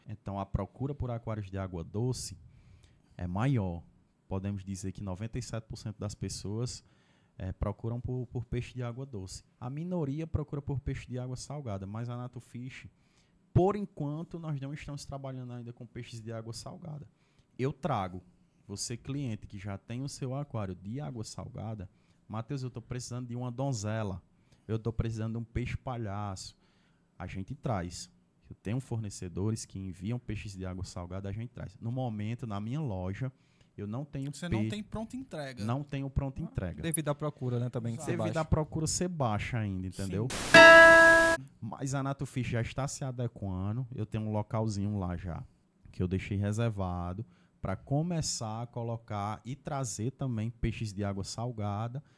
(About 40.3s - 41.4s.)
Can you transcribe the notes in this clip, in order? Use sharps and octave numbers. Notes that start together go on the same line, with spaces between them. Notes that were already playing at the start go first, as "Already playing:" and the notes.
E4 A#5 G#6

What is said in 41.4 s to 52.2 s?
Sim. Mas a Natufish já está se adequando. Eu tenho um localzinho lá já que eu deixei reservado para começar a colocar e trazer também peixes de água salgada